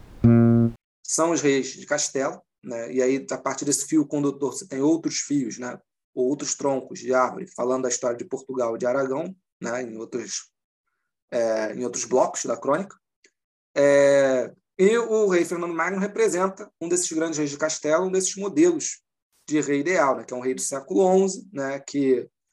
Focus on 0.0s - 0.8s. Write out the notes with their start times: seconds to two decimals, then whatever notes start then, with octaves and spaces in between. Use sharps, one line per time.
0.24 A#2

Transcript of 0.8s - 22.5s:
são os reis de Castela, né? E aí a partir desse fio condutor você tem outros fios, né? Ou outros troncos de árvore falando da história de Portugal e de Aragão, né? Em outros é, em outros blocos da crônica. É, e o rei Fernando Magno representa um desses grandes reis de Castela, um desses modelos de rei ideal, né? Que é um rei do século XI, né? Que